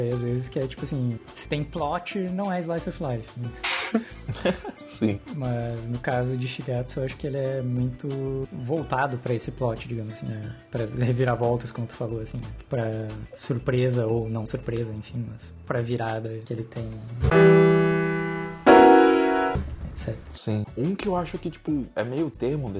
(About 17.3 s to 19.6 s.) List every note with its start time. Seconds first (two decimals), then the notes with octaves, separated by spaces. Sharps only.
17.31 E3 G3
18.66 C#4 E4 F#4 A#4 B4 C#5